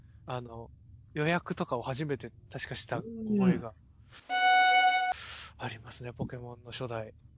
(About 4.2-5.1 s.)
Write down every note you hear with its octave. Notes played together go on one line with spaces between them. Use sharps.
F#5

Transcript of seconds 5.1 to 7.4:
ありますね、ポケモンの初代。